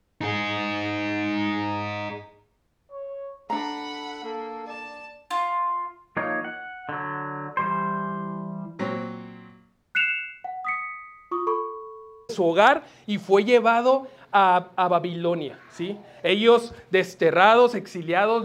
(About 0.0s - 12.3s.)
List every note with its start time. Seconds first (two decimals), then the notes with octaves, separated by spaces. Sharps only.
0.21 D#4 G#4
2.91 C#5
3.50 D4 A4 F#5 A#5 B5
4.24 A#3 A4
4.68 D5 A5
5.31 F4
6.17 F3 A#3 D#4 C#5
6.44 F#5
6.89 D3 F#3
7.57 E3 G3 C5
8.79 A#2 F#3 C4
9.95 F#6 C7 C#7 E7 F7
10.44 F#5
10.65 D#6 B6 C#7
11.31 F4 C#6 D#6
11.47 A4 B5 C#6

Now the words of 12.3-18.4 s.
su hogar y fue llevado a, Babilonia. ¿sí? Ellos, desterrados, exiliados,